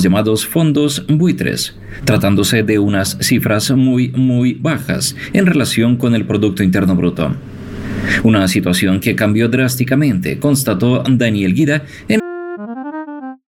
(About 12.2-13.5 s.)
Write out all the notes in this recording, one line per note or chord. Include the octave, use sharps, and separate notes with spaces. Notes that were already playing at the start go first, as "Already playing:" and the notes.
Already playing: F4
G#3
A#3
C4
D4
D#4
D4
C4